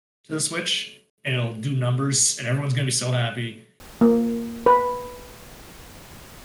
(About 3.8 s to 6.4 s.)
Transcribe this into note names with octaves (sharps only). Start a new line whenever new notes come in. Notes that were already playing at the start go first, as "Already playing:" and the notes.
A#3
B4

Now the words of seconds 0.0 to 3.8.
to the Switch, and it'll do numbers, and everyone's going to be so happy.